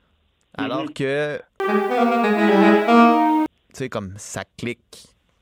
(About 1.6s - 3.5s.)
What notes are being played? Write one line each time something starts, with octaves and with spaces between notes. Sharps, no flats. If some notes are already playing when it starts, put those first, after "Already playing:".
Already playing: G4
G#3
B3
A#3
A#3
G#3
G#3 E4
G3
G#3
A#3 D#4